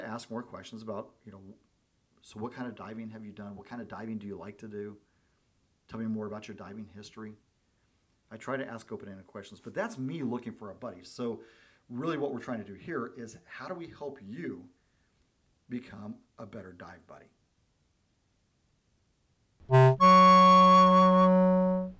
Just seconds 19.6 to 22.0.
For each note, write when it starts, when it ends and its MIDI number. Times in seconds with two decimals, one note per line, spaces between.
19.71 19.89 48
20.01 21.90 54
20.01 21.25 85